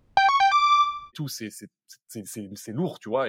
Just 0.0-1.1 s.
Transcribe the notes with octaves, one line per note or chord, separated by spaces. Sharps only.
G5
C#6
G5
D6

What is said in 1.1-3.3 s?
tout. C'est, c'est, c'est, c'est, c'est lourd, tu vois.